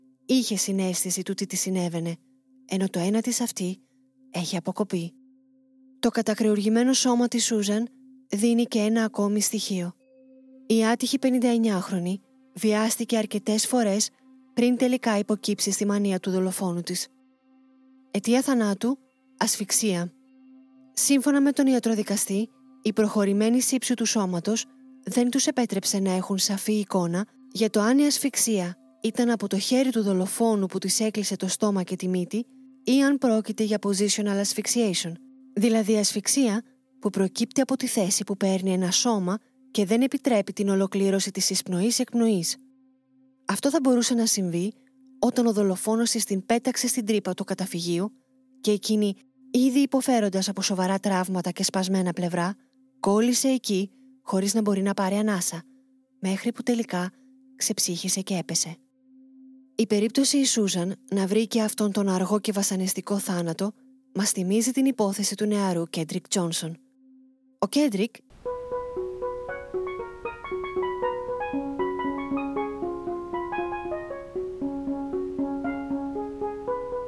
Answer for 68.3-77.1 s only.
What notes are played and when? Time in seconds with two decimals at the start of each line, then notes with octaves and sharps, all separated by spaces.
68.46 B4
68.72 B4
68.97 F#4
69.22 B4
69.49 C#5 F#5
69.74 F#4
69.87 C#6
69.99 A#4
70.25 A#4 D#6
70.44 C#6
70.51 F#4
70.64 C#6
70.76 F#4
70.83 B5
71.02 B4 A#5
71.28 B4
71.40 G#5
71.53 C#4
71.79 F#4 B5
71.99 B5
72.04 C#4
72.18 C#6
72.31 C#4
72.37 D#6
72.56 G#4 C#6
72.82 F4
73.07 F4
73.33 F4 B5
73.52 G#5
73.58 F4
73.72 G#5
73.85 F4
73.91 D#5
74.10 C#5
74.36 F#4
74.62 C#4
74.87 C#4
75.13 F#4
75.39 C#4
75.64 C#4 F5
75.91 C#4
76.15 G#4
76.41 G#4
76.68 B4
76.92 B4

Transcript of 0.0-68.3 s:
είχε συνέστηση του τι της συνέβαινε, ενώ το ένα της αυτή έχει αποκοπεί. Το κατακρεουργημένο σώμα της Σούζαν δίνει και ένα ακόμη στοιχείο. Η άτυχη 59χρονη βιάστηκε αρκετές φορές πριν τελικά υποκύψει στη μανία του δολοφόνου της. Αιτία θανάτου, ασφυξία. Σύμφωνα με τον ιατροδικαστή, η προχωρημένη σύψη του σώματος δεν τους επέτρεψε να έχουν σαφή εικόνα για το αν η ασφυξία ήταν από το χέρι του δολοφόνου που της έκλεισε το στόμα και τη μύτη ή αν πρόκειται για positional asphyxiation, δηλαδή ασφυξία που προκύπτει από τη θέση που παίρνει ένα σώμα και δεν επιτρέπει την ολοκλήρωση της εισπνοής-εκπνοής. Αυτό θα μπορούσε να συμβεί όταν ο δολοφόνος της την πέταξε στην τρύπα του καταφυγίου και εκείνη, ήδη υποφέροντας από σοβαρά τραύματα και σπασμένα πλευρά, κόλλησε εκεί χωρίς να μπορεί να πάρει ανάσα, μέχρι που τελικά ξεψύχησε και έπεσε. Η περίπτωση η Σούζαν να βρει και αυτόν τον αργό και βασανιστικό θάνατο μας θυμίζει την υπόθεση του νεαρού Κέντρικ Τζόνσον. Ο Κέντρικ